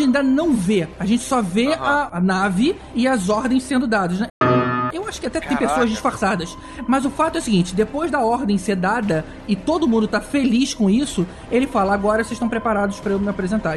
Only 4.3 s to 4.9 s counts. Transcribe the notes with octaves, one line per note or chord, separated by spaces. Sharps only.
B2